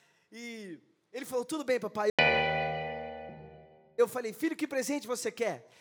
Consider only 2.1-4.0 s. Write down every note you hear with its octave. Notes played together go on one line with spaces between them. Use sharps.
D#2 B4 D5